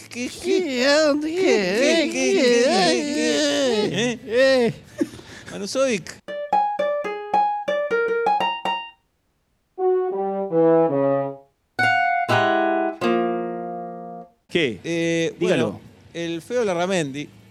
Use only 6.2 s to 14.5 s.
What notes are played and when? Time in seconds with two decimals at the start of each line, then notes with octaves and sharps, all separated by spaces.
6.28 D5
6.53 G#5
6.79 D5
7.04 G#4
7.34 G#5
7.68 D5
7.91 A#4
8.08 A#4
8.26 G#5
8.40 A#5
8.65 A#5
9.79 F#4
10.12 G3
10.51 E3
10.89 C#3
11.79 F5 F#5
12.29 G#3 E4 G4 F#5 G#5 A#5
13.01 F3 A#3